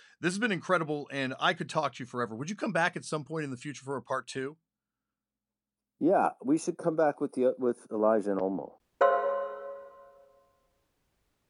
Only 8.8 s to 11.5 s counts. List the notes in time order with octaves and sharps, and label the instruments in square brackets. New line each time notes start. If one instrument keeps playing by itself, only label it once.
[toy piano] G#4 C5 C#5 F5 C6 E6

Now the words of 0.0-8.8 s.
this has been incredible, and I could talk to you forever. Would you come back at some point in the future for a part two? Yeah, we should come back with the with Elijah and Olmo.